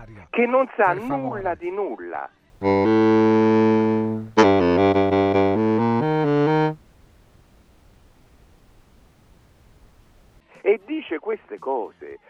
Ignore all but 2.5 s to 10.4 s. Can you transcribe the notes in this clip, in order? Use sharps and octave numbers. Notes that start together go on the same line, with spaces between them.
G2
A2
A2
G2
F2
G2
G2
G2
G2
A2
A#2
D#3
D3
D#3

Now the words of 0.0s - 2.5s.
che non sa nulla di nulla